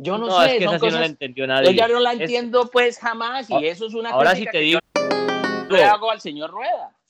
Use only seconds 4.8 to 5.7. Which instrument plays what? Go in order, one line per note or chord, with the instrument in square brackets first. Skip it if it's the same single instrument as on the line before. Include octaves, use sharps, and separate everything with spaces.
[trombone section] C3 F3 G#3 [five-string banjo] D5
[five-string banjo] G#4
G4
F#4